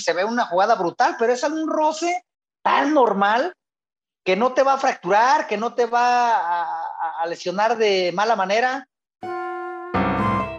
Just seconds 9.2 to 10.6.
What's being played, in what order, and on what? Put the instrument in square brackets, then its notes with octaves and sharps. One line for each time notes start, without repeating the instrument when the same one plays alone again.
[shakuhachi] F4 [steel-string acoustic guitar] F#5
[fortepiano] C2 G2 [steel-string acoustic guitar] F#3 C#4
[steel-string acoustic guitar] A2 [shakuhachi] C6
[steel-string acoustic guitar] A#4 E5